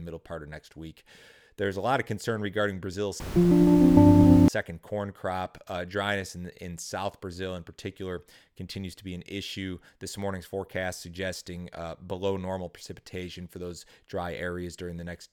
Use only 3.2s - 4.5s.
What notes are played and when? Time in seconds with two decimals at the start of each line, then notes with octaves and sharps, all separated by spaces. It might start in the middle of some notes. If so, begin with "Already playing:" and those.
3.36 F3 F4
3.51 D4
3.57 G1
3.67 D4
3.77 G1 C4
3.96 G2 D4
4.16 F3
4.26 C4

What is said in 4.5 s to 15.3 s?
second corn crop. Uh, dryness in, in South Brazil, in particular, continues to be an issue. This morning's forecast suggesting uh, below normal precipitation for those dry areas during the next